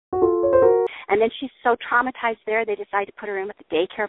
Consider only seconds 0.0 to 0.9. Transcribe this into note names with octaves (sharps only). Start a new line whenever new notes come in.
F#4
F4 A4
C#5
C5
F#4 A#4